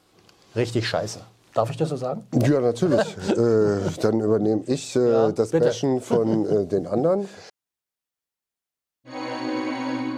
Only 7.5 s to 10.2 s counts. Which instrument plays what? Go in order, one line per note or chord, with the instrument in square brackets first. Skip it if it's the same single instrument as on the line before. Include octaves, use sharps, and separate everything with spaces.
[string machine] B2 C4 D#4 B4 C#5 C#7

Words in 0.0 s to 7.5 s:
richtig scheiße. Darf ich das so sagen? Ja, natürlich. äh, dann übernehme ich äh, Ja, das bitte. Bashen von äh, den anderen.